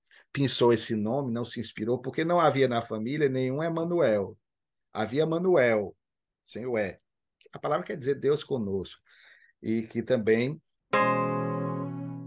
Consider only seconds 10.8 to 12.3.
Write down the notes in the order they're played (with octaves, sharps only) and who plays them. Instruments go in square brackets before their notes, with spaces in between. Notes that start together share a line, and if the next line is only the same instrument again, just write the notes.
[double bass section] B2 E3 C#4 [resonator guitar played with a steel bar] G#3 C5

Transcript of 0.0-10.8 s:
pensou esse nome, não se inspirou, porque não havia na família nenhum Emanuel. Havia Manuel, sem o E. A palavra quer dizer Deus conosco. E que também